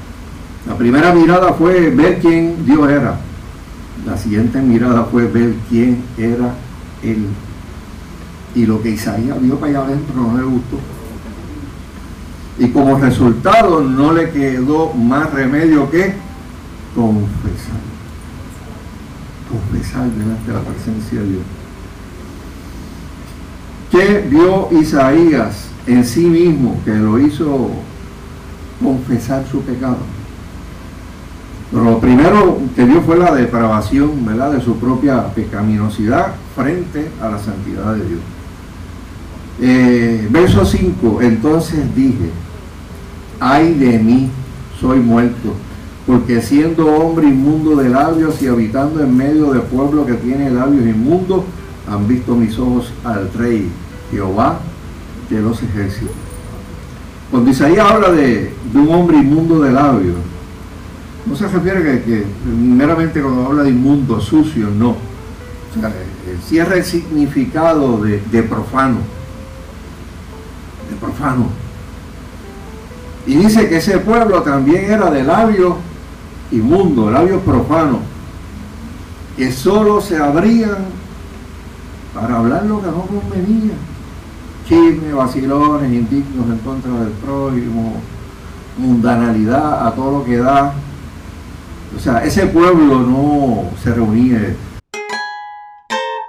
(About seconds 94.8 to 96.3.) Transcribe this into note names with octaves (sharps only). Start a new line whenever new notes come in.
G#4
G#5 B5
A4 C5 A5 A#5